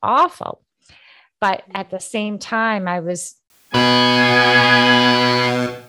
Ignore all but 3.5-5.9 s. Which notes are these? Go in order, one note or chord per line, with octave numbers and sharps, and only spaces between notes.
B2 B3 F#4 B4 G#5